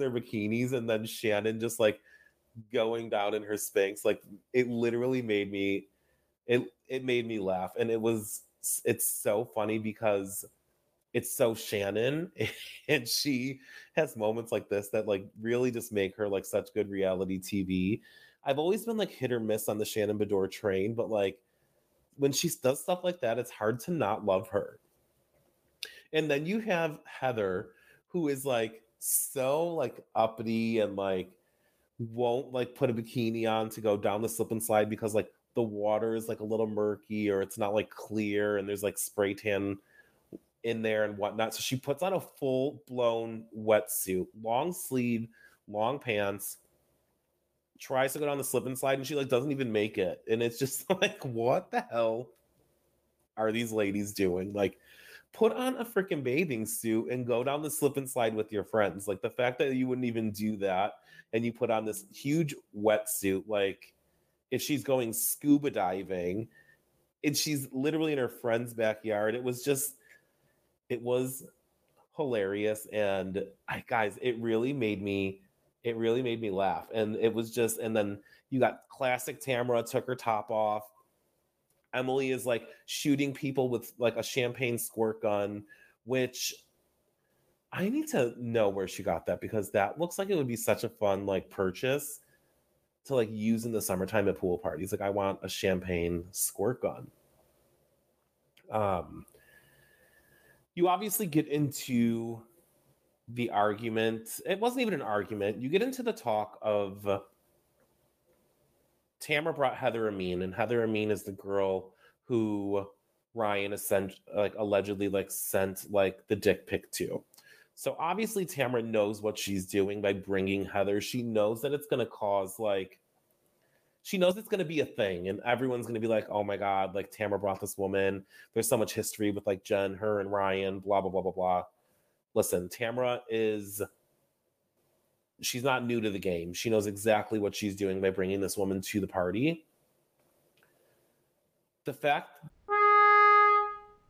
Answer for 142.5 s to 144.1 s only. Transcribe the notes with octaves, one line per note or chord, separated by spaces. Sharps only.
G#4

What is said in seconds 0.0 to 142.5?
their bikinis and then Shannon just like going down in her Spanx. Like it literally made me it it made me laugh. And it was it's so funny because it's so Shannon, and she has moments like this that like really just make her like such good reality TV. I've always been like hit or miss on the Shannon Beador train, but like when she does stuff like that, it's hard to not love her. And then you have Heather, who is like so like uppity and like won't like put a bikini on to go down the slip and slide because like the water is like a little murky or it's not like clear and there's like spray tan in there and whatnot. So she puts on a full blown wetsuit, long sleeve, long pants, tries to go down the slip and slide, and she like doesn't even make it. And it's just like, what the hell are these ladies doing? Like, put on a freaking bathing suit and go down the slip and slide with your friends. Like the fact that you wouldn't even do that and you put on this huge wetsuit, like if she's going scuba diving and she's literally in her friend's backyard, it was just it was hilarious and I, guys it really made me it really made me laugh. And it was just and then you got classic Tamra took her top off. Emily is like shooting people with like a champagne squirt gun which i need to know where she got that because that looks like it would be such a fun like purchase to like use in the summertime at pool parties. Like i want a champagne squirt gun. Um you obviously get into the argument. It wasn't even an argument. You get into the talk of uh, Tamra brought Heather Amin, and Heather Amin is the girl who Ryan sent like allegedly like sent like the dick pic to. So obviously Tamra knows what she's doing by bringing Heather. She knows that it's going to cause like she knows it's going to be a thing and everyone's going to be like, "Oh my god, like Tamra brought this woman. There's so much history with like Jen, her and Ryan, blah blah blah blah blah." Listen, Tamra is she's not new to the game. She knows exactly what she's doing by bringing this woman to the party. The fact